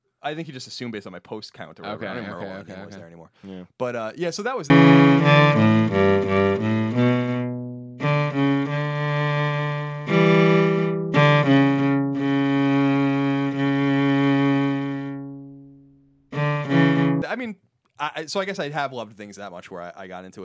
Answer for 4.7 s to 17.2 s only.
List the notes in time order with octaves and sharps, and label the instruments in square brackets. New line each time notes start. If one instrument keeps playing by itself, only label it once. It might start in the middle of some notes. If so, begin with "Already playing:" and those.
Already playing: [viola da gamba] C#3 E3
D3
A2
G2
G2
A2
B2
D3
C#3
D3
E3 G3
D3
C#3
C#3
C#3
D3
C#3 E3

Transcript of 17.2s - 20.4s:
I mean, I, so I guess I have loved things that much where I, I got into